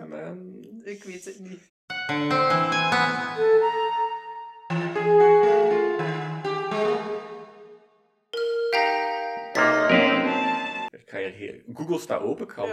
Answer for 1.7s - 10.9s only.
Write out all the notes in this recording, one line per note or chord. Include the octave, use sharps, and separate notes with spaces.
F#5
D3
C4
E3
G#5
B3
A4
A#5
E3
G#4
F#4
A3
F4
D#3
G4
G#3
A#3
A#4 F6
D#4 G4 F5 G5 A#5
B1 C3 A#3 D#4 A6 B6
F#3 A#3 C4 C#4 A#4 B4 F5
A5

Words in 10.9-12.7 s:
Ik ga hier. Google staat open, ik ga Ja.